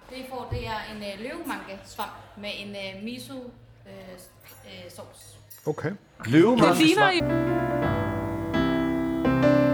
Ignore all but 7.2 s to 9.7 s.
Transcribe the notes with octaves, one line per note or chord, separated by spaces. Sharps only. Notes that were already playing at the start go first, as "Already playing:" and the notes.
Already playing: C2 B2 D4
E4
F4
E4
D4
A1 G2 E3 E4
C2 C3 E3 E4
C2 C3 E3 C4
D4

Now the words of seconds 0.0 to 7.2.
Det I får, det er en øh, løvemanke svamp med en øh, miso øh, øh, sovs. Okay. Løvemange Det ligner svamp.